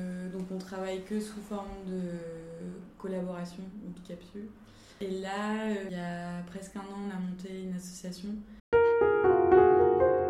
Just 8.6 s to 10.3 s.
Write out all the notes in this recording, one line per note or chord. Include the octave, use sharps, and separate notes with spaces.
A#4
G#4
F#4
F4
F#4
G#4
A#4
C5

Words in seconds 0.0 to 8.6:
donc on travaille que sous forme de collaboration ou de capsule. Et là, il y a presque un an, on a monté une association